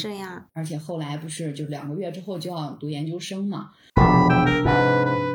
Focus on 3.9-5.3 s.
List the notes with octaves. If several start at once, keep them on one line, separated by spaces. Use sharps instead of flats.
E1 B1 C3 F3 D4 B5
G5 E6
A#4
G#2 C3 B4
B4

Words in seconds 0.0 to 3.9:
这样，而且后来不是就两个月之后就要读研究生嘛。